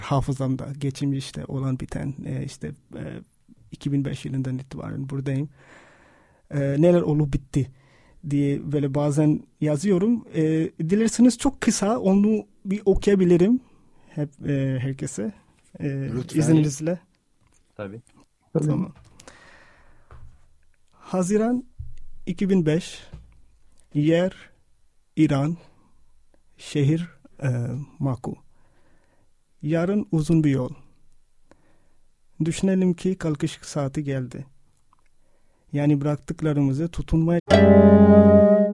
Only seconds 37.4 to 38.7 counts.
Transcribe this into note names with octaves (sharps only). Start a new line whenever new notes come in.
F#2 G3 G#3 D5 E5
D#5